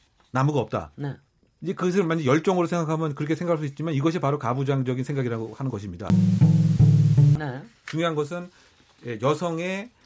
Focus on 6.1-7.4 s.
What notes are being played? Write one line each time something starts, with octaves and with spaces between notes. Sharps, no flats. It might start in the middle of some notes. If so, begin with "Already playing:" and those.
Already playing: A2 E3 F#3
A2 D#3 F3
A2 D3 E3
B2 D3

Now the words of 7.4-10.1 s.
네. 중요한 것은 예, 여성의